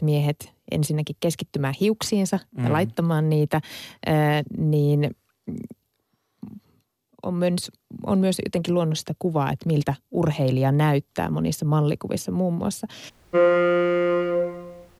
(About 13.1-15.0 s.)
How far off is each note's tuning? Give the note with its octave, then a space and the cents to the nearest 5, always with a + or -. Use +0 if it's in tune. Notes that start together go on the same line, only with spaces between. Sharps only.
F3 +5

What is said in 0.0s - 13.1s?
miehet ensinnäkin keskittymään hiuksiinsa mm. ja laittamaan niitä, niin on myös, on myös jotenkin luonut sitä kuvaa, että miltä urheilija näyttää monissa mallikuvissa muun muassa.